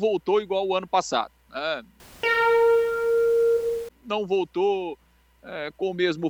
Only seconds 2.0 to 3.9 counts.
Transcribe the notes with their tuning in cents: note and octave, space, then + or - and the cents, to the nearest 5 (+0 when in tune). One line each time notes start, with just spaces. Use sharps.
A#4 -10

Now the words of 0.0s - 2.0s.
voltou igual o ano passado. Né?